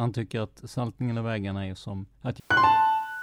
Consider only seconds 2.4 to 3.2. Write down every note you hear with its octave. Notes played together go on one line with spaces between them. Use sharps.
F#6
C6
A5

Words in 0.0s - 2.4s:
han tycker att saltningen av vägarna är som att